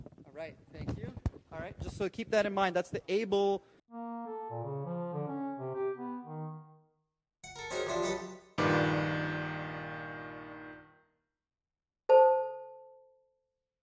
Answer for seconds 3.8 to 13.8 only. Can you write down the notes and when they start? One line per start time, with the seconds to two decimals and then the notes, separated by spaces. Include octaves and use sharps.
3.91 A#3
4.26 A4
4.50 A#2
4.63 C#3
4.85 F3
5.13 D3
5.28 C#4
5.58 C3
5.75 G4
5.97 B3
6.25 D#3
7.44 F#5
7.56 A4 A#4
7.71 C4 C#4 D#4 F#4 G#4 A#4
7.86 A1 C3 F3 D4 C5
8.02 B1 G4 A4 B4 D#5 G5
8.58 A#1 G2 A#2 D#3 B4 D6
12.09 A4 C5 A5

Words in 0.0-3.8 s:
All right, thank you. All right, just so keep that in mind. That's the Able